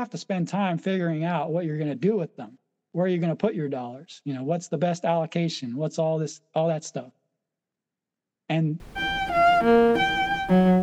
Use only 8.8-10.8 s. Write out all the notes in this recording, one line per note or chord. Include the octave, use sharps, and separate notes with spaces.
G5
F5
A#3
G5
F#3